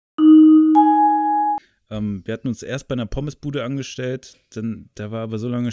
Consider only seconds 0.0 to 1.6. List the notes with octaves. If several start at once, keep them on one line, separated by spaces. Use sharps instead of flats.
D#4
G#5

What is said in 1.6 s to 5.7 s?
Ähm, wir hatten uns erst bei einer Pommesbude angestellt, dann, da war aber so lange